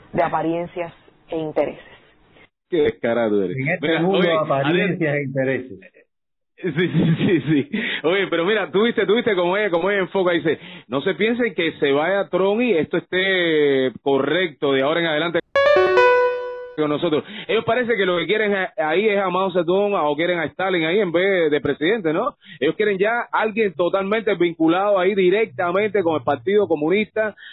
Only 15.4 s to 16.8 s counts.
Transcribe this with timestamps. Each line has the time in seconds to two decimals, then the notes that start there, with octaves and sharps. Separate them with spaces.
15.56 C#5
15.66 D5
15.76 F#4
15.87 F#4
15.97 B4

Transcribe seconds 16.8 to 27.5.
con nosotros. Ellos parece que lo que quieren ahí es a Mao Zedong o quieren a Stalin ahí en vez de presidente, ¿no? Ellos quieren ya alguien totalmente vinculado ahí directamente con el Partido Comunista